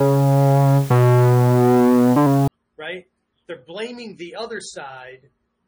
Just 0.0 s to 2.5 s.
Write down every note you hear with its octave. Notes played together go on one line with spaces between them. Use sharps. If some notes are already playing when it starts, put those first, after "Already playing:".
Already playing: C#3
B2
D3
C#3